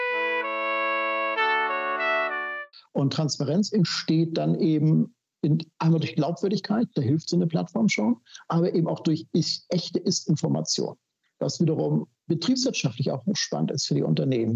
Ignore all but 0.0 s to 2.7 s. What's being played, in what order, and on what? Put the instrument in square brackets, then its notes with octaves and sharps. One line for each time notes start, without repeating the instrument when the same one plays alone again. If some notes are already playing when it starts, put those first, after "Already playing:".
Already playing: [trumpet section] B4
A3 E4
C#5
A3 D4 F#4 A4
C#5
E5
D5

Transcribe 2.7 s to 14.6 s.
Und Transparenz entsteht dann eben in, einmal durch Glaubwürdigkeit, da hilft so eine Plattform schon, aber eben auch durch ist, echte Ist-Information, was wiederum betriebswirtschaftlich auch spannend ist für die Unternehmen.